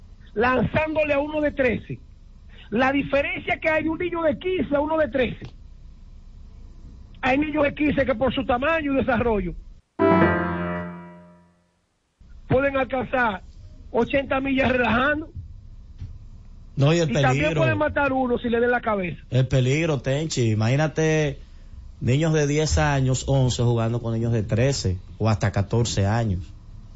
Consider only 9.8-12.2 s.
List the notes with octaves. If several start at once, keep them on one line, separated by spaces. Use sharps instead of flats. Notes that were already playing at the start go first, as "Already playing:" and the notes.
G2 G3 E4
F#2 F#3
F2 F3